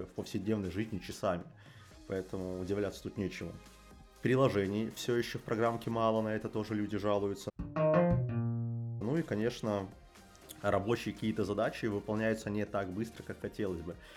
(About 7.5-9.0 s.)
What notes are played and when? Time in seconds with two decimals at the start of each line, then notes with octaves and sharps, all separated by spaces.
7.59 D3
7.76 D#3
7.93 F3
8.10 B2
8.29 A#2